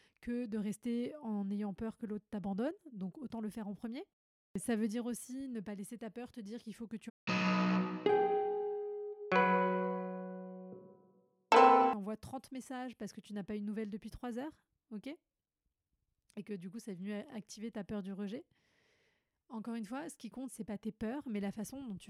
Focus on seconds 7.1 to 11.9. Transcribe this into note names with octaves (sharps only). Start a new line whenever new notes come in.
F#3 D#4
G#4 G5
F#3 B4
A#3 C4 A4 B4